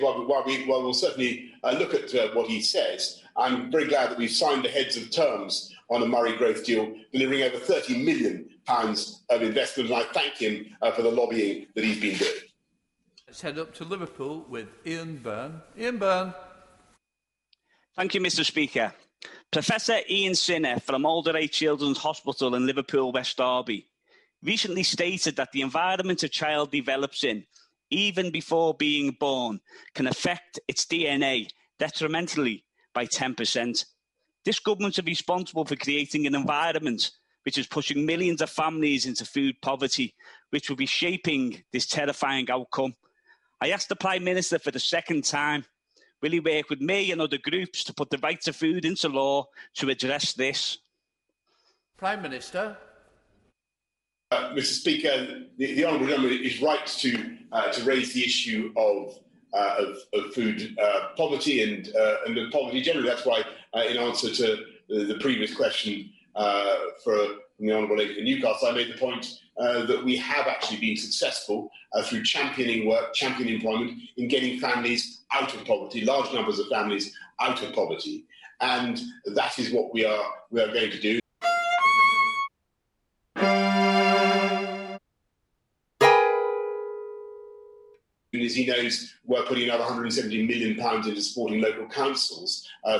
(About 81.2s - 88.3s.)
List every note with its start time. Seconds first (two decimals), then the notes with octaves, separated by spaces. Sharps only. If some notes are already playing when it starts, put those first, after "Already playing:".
81.42 F5
81.81 C#6
83.39 G3 F5
86.01 G#4 A#4 B4 D#5 G5 G#5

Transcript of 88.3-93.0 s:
And as he knows, we're putting another 170 million pounds into supporting local councils uh,